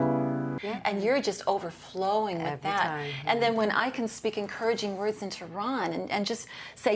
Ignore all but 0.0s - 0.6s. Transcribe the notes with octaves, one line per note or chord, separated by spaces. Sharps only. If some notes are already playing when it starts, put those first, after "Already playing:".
Already playing: C#3 G3 B3 E4